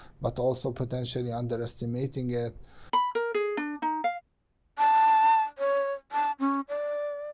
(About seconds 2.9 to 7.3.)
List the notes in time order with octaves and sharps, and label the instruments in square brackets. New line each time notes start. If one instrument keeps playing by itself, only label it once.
[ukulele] B5
A#4
G#4
D4
D#4
F5
[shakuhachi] A5
C#5
A5
C#4
D5